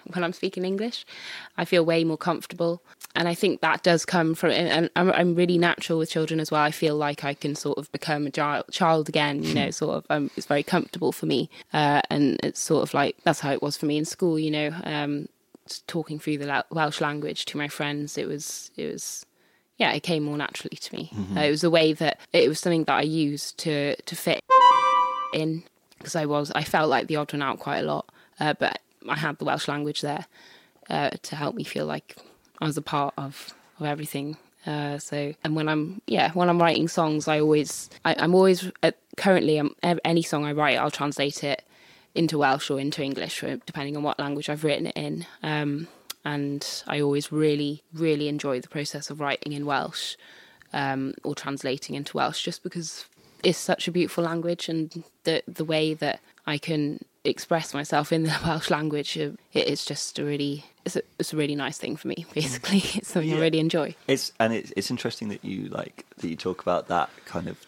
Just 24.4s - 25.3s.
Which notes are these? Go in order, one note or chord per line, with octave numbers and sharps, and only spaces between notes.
C5
B5
D6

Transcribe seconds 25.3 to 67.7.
in because I was I felt like the odd one out quite a lot, uh, but I had the Welsh language there uh, to help me feel like I was a part of of everything. Uh, so and when I'm yeah when I'm writing songs, I always I, I'm always at currently, um, any song I write, I'll translate it into Welsh or into English, uh, depending on what language I've written it in. Um, and I always really, really enjoy the process of writing in Welsh um, or translating into Welsh, just because it's such a beautiful language, and the the way that I can express myself in the Welsh language, uh, it is just a really it's a, it's a really nice thing for me. Basically, it's something I really enjoy. It's and it's it's interesting that you like that you talk about that kind of